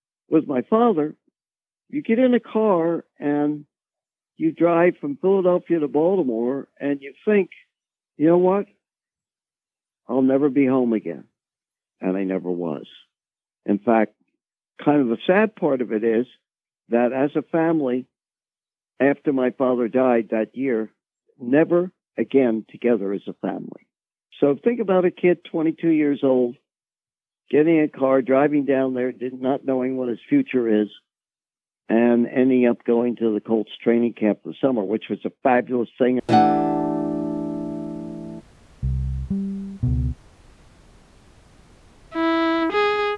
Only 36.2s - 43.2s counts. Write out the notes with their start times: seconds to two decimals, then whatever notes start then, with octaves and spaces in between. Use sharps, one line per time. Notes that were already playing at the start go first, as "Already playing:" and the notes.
36.29 E3 G3 A3 D4 G4 F#5
38.83 C2
39.30 G3
39.83 C#2 B2
42.14 E4
42.72 G#4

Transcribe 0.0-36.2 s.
with my father, you get in a car and you drive from Philadelphia to Baltimore and you think, you know what? I'll never be home again. And I never was. In fact, kind of the sad part of it is that as a family, after my father died that year, never again together as a family. So think about a kid, 22 years old, getting a car, driving down there, not knowing what his future is, and ending up going to the Colts training camp in the summer, which was a fabulous thing.